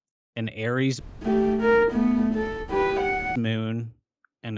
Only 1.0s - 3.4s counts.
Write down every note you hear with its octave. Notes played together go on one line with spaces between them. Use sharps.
A3 G4
A#4
A3 B3
A4
G4 B4
F#5